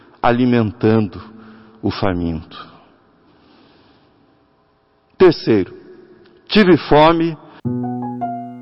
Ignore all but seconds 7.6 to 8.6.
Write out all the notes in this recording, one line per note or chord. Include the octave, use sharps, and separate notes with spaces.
B2
F#5
G#5
F5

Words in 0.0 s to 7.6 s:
Alimentando o faminto. Terceiro, tive fome